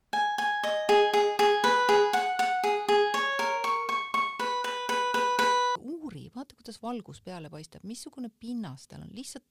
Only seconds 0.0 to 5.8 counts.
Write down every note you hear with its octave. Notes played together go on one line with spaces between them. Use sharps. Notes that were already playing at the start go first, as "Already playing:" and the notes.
G#5
G#5
D#5
G#4
G#4
G#4
B4
G#4
F#5
F#5
G#4
G#4
C#5
A#4
C#6
C#6
C#6
B4
B4
B4
B4
B4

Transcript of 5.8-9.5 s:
uuri, vaata, kuidas valgus peale paistab, missugune pinnas tal on, lihtsalt